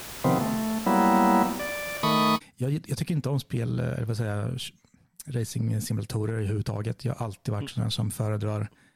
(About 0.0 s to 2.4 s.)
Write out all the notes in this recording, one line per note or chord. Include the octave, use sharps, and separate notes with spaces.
C3 D#3 F3 B3 C4
A3
F#3 G3 A#3 B3 E4
D5
D#3 A3 B5 C#6 D#6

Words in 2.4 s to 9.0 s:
jag, jag tycker inte om spel, eh, eller vad säger racing-simulatorer överhuvudtaget. Jag har alltid varit Mm. sån som föredrar